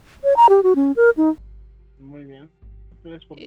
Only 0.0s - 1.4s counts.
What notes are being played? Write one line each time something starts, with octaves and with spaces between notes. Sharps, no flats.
C#5
A#5
G4
F#4
C#4
A#4
D#4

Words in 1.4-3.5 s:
Muy bien. Gracias por Eh.